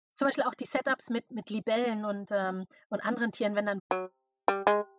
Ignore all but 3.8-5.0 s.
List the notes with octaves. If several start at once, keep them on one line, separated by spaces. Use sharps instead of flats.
F#3
G3
G#3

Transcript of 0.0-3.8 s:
zum Beispiel auch die Setups mit, mit Libellen und, ähm, und anderen Tieren, wenn dann